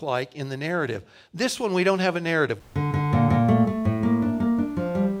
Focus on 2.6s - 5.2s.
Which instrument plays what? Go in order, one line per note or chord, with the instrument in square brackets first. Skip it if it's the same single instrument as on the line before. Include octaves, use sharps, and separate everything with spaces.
[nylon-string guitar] D3
D3
A#2
A#2
A3
A3
A2
A#3
D4
A#3
D4
F3
G3